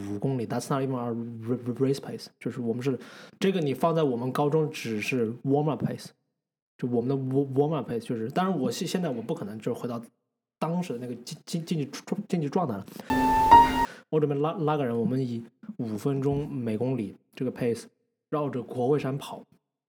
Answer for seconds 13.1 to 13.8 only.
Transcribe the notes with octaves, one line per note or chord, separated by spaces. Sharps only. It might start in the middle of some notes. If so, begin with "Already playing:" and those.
Already playing: A5
A#5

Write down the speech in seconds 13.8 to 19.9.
我准备拉拉个人，我们以 五分钟每公里这个 pace 绕着国会山跑。